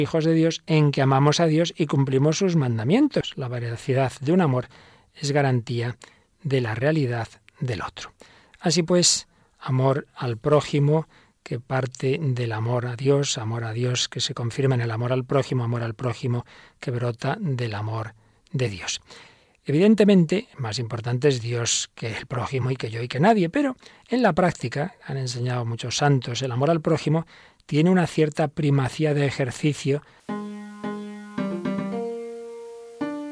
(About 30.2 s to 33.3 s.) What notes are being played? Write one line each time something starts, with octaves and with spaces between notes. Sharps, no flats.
G#3
G#3
G3
F3
G3
G3
A#3
D4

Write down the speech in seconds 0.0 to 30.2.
hijos de Dios en que amamos a Dios y cumplimos sus mandamientos. La veracidad de un amor es garantía de la realidad del otro. Así pues, amor al prójimo, que parte del amor a Dios, amor a Dios que se confirma en el amor al prójimo, amor al prójimo que brota del amor de Dios. Evidentemente, más importante es Dios que el prójimo y que yo y que nadie, pero en la práctica, han enseñado muchos santos, el amor al prójimo tiene una cierta primacía de ejercicio